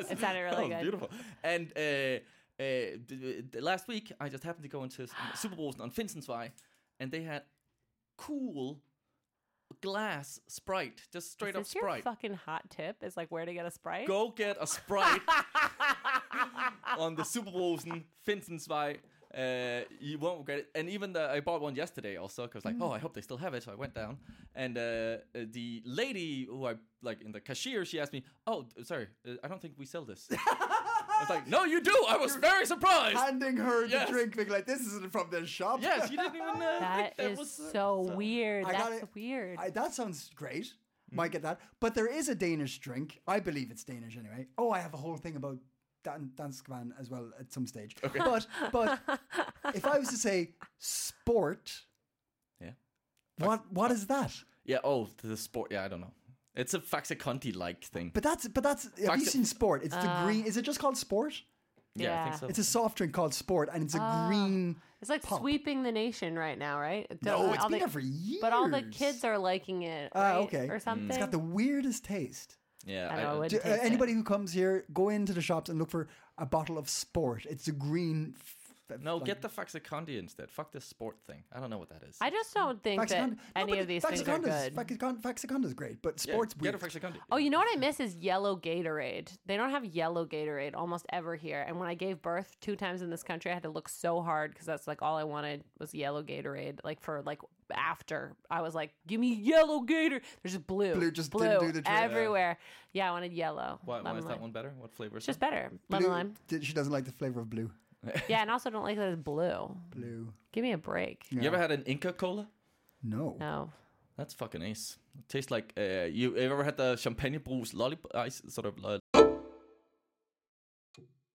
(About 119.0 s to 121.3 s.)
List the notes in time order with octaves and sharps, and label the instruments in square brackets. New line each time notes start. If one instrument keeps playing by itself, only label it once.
[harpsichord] C4 D4 E4 A4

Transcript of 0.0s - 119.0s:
It sounded really that was good. beautiful. And uh, uh, d- d- last week, I just happened to go into Superbrugsen on Finsensvej, and they had cool glass Sprite, just straight Is up this your Sprite. fucking hot tip? Is like where to get a sprite? Go get a Sprite on the Superbrugsen Finsensvej. Uh, you won't regret it. And even the, I bought one yesterday also because like, oh, I hope they still have it. So I went down, and uh, uh, the lady who I like in the cashier, she asked me, "Oh, sorry, uh, I don't think we sell this." I was like, "No, you do." I was very surprised. Handing her the drink, being like, "This isn't from the shop." yes, you didn't even. Uh, That think that is was, uh, so weird. I That's gotta- weird. I, that sounds great. Might get that. But there is a Danish drink. I believe it's Danish anyway. Oh, I have a whole thing about Dan- Danskvand as well at some stage. Okay. But but if I was to say sport, Yeah. what what is that? Yeah. Oh, the sport. Yeah, I don't know. It's a Faxe Kondi like thing. But that's but that's have you seen sport? It's the uh, green. Is it just called sport? yeah, I think so. It's a soft drink called sport, and it's a ah. green. It's like pop. sweeping the nation right now, right? No, All it's been the- there for years. But all the kids are liking it, Ah, right? okay. or mm. something. It's got the weirdest taste. Yeah. I I would- Do- uh, taste it. anybody who comes here, go into the shops and look for a bottle of sport. It's a green. F- no, like- get the Faxe instead. Fuck this sport thing. I don't know what that is. I just don't think that Faxicon- no, any of these things are good. Faxicon- Faxe Kondi's great, but Yeah, sports get weird. a Faxe Oh, you know what I miss is yellow Gatorade. They don't have yellow Gatorade almost ever here. And when I gave birth two times in this country, I had to look so hard because that's like all I wanted was yellow Gatorade. Like for like after, I was like, "Give me yellow Gator." There's just blue, Blue just blue didn't do the trick. everywhere. Yeah, I wanted yellow. Why, why lemon is that one better? What flavor is It's just it? better. Lemon lime. She doesn't like the flavor of blue. Yeah, and also don't like that it's blue. Blue. Give me a break. You ever had an Inca Kola? No. No. That's fucking ace. It tastes like uh, you ever had the champagne bruise lollipop ice sort of uh,